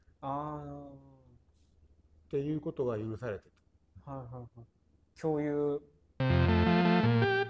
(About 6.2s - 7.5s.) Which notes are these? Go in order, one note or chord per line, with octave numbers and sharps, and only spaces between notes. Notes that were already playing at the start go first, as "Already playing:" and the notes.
Already playing: C3
F2
A3
F3
A3
A#2
G4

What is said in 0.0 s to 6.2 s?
あっていうことが許されてた。あ、はいはいはい。共有